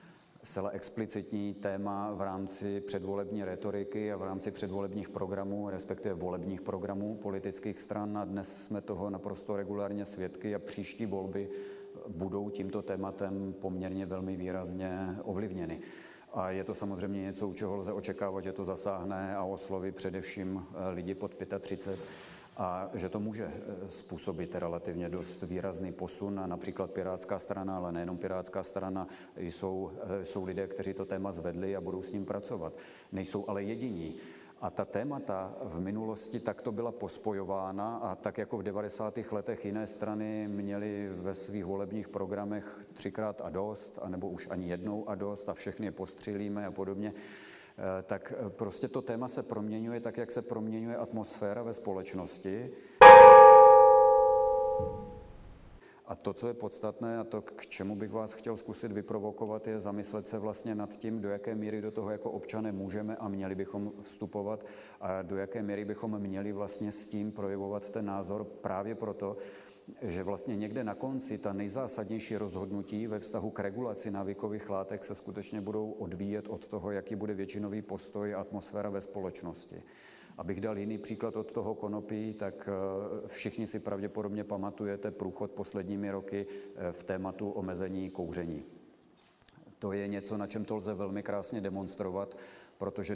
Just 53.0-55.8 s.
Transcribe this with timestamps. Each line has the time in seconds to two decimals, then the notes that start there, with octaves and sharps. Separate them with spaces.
53.01 A4 B4 C5 G#5 A#5 D6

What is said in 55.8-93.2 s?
a to, co je podstatné a to, k čemu bych vás chtěl zkusit vyprovokovat, je zamyslet se vlastně nad tím, do jaké míry do toho jako občané můžeme a měli bychom vstupovat a do jaké míry bychom měli vlastně s tím projevovat ten názor právě proto, že vlastně někde na konci ta nejzásadnější rozhodnutí ve vztahu k regulaci návykových látek se skutečně budou odvíjet od toho, jaký bude většinový postoj a atmosféra ve společnosti. Abych dal jiný příklad od toho konopí, tak eh, všichni si pravděpodobně pamatujete průchod posledními roky eh, v tématu omezení kouření. To je něco, na čem to lze velmi krásně demonstrovat, protože